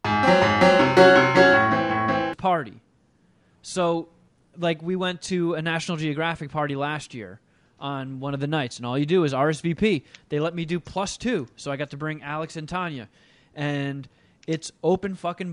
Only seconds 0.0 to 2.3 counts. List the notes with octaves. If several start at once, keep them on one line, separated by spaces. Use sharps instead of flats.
G#2
F#3 C4
G#2
F#3 C4
C3
F#3 C#4 F#4
C3
F#3 C#4 F#4
A2
E3 C4
A2
E3 C4